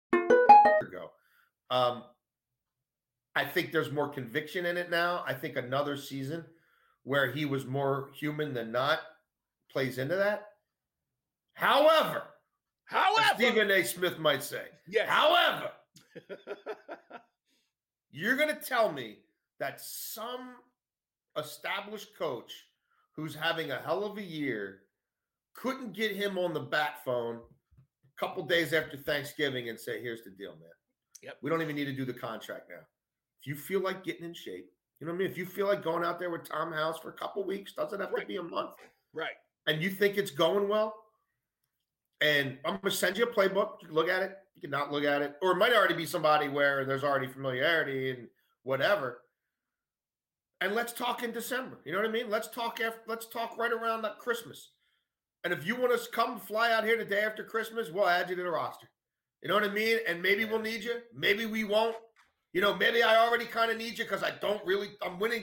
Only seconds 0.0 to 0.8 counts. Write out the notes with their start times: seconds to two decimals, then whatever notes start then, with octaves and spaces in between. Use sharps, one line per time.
0.13 F4
0.30 B4
0.49 G#5
0.65 D#5